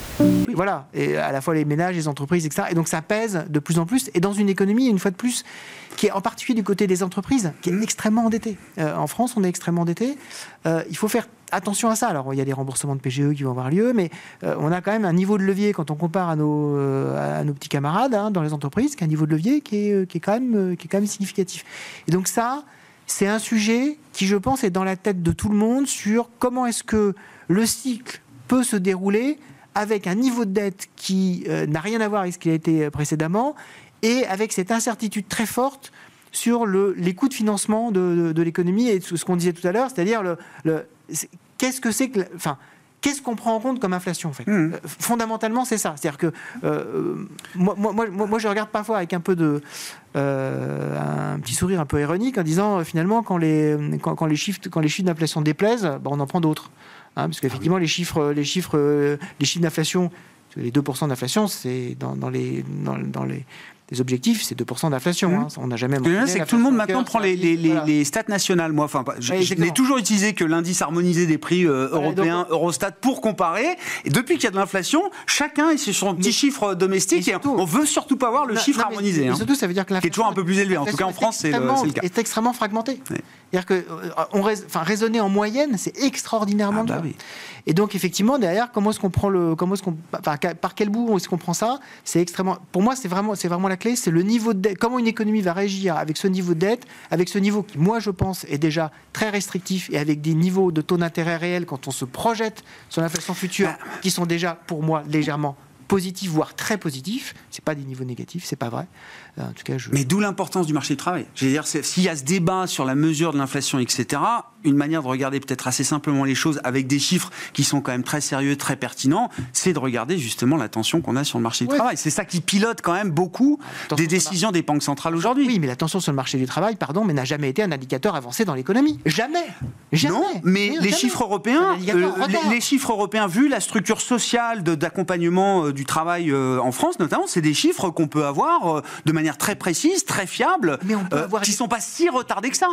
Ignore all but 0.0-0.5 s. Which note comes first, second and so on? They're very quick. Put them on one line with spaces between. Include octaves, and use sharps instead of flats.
B2 D4 F#3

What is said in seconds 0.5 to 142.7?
Oui, voilà, et à la fois les ménages, les entreprises, etc. Et donc ça pèse de plus en plus, et dans une économie, une fois de plus, qui est en particulier du côté des entreprises, qui est extrêmement endettée. Euh, en France, on est extrêmement endetté. Euh, il faut faire attention à ça. Alors, il y a des remboursements de PGE qui vont avoir lieu, mais euh, on a quand même un niveau de levier quand on compare à nos, euh, à nos petits camarades hein, dans les entreprises, qui a un niveau de levier qui est, qui est, quand, même, qui est quand même significatif. Et donc ça, c'est un sujet qui, je pense, est dans la tête de tout le monde sur comment est-ce que le cycle peut se dérouler avec un niveau de dette qui euh, n'a rien à voir avec ce qu'il a été précédemment et avec cette incertitude très forte sur le, les coûts de financement de, l'économie et ce qu'on disait tout à l'heure, c'est-à-dire qu'est-ce que c'est que, enfin, qu'est-ce qu'on prend en compte comme inflation en fait Mhm. Euh, Fondamentalement, c'est ça. C'est-à-dire que euh, moi, moi, moi, je regarde parfois avec un peu de euh, un petit sourire un peu ironique en disant finalement quand les quand, quand les chiffres quand les chiffres d'inflation déplaisent, bah, on en prend d'autres. Hein, parce qu'effectivement les chiffres les chiffres les chiffres d'inflation les 2% d'inflation, c'est dans, dans les, dans, dans les, les objectifs, c'est 2% d'inflation. Mhm. hein. On n'a jamais Ce que c'est que tout le monde maintenant prend les, les, les, Voilà. les stats nationales. Moi, enfin, je, n'ai toujours utilisé que l'indice harmonisé des prix euh, européens, donc- Eurostat, pour comparer. Et depuis qu'il y a de l'inflation, chacun est sur son petit Mais- chiffre domestique. et Et, surtout- on veut surtout pas voir le Non, chiffre non, harmonisé. mais hein. surtout, ça veut dire que Qui est toujours un peu plus élevé. En tout cas, en France, c'est le, le cas. est extrêmement fragmenté. C'est-à-dire que euh, on raisonner en moyenne, c'est extraordinairement Ah bah dur. oui. Et donc effectivement derrière, comment est-ce qu'on prend le, comment est-ce qu'on, par quel bout est-ce qu'on prend ça? C'est extrêmement. Pour moi, c'est vraiment, c'est vraiment la clé. C'est le niveau de dette. Comment une économie va réagir avec ce niveau de dette, avec ce niveau qui, moi, je pense, est déjà très restrictif et avec des niveaux de taux d'intérêt réels quand on se projette sur l'inflation future, Ah. qui sont déjà, pour moi, légèrement positifs, voire très positifs. C'est pas des niveaux négatifs, c'est pas vrai. Euh, En tout cas, je. Mais d'où l'importance du marché du travail. Je veux dire, s'il y a ce débat sur la mesure de l'inflation, etc., une manière de regarder peut-être assez simplement les choses avec des chiffres qui sont quand même très sérieux, très pertinents, c'est de regarder justement la tension qu'on a sur le marché du Ouais. travail. C'est ça qui pilote quand même beaucoup des décisions des banques centrales aujourd'hui. Oui, mais la tension sur le marché du travail, pardon, mais n'a jamais été un indicateur avancé dans l'économie. Jamais. Jamais. Non, mais Non, les jamais. chiffres européens, euh, les, les chiffres européens, vu la structure sociale d'accompagnement euh, du travail euh, en France, notamment, c'est des chiffres qu'on peut avoir euh, de manière très précise, très fiable, Mais on peut avoir qui des- sont pas si retardés que ça.